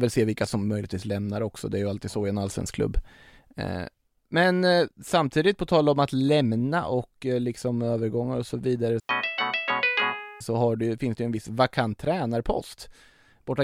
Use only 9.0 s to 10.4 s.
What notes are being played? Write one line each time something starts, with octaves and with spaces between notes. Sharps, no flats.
B2 A3 C#4 D#5
E5
B2 A3 C#4 F#5
E5
B2 G#3 C#4 C#5
B4
B2 G#3 C#4 G#4